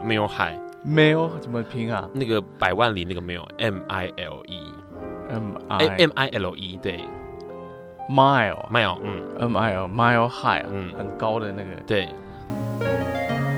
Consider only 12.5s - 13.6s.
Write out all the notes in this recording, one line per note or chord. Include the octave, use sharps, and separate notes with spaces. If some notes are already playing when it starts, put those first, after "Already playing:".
Already playing: A#2 G#3 C#4 C#5
A#4
F2 F3 C#4 C#5
D#5
F5
C#3 A#3 C#4 D#5